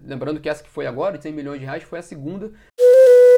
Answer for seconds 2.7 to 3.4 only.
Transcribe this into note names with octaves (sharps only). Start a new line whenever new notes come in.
B4
C5
B4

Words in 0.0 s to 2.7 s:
Lembrando que essa que foi agora, de 100 milhões de reais, foi a segunda